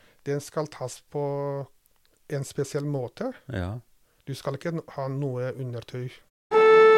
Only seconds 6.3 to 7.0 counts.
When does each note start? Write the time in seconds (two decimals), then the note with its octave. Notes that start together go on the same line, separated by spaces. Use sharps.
6.54 A4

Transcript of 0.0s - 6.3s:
den skal tas på en spesiell måte. Ja. Du skal ikke ha noe undertøy,